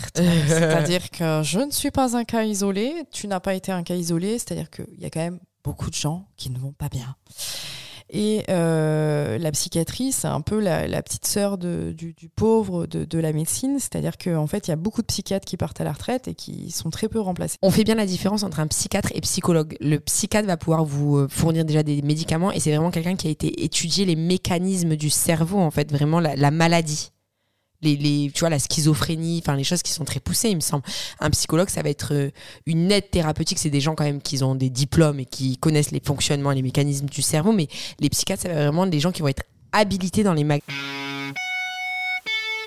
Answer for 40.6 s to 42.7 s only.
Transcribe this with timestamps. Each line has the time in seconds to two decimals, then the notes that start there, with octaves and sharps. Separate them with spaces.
40.69 C#3
41.36 F#5
42.27 A4